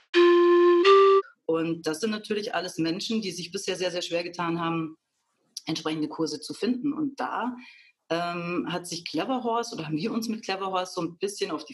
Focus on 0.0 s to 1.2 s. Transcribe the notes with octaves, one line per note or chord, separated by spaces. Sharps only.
F4
G4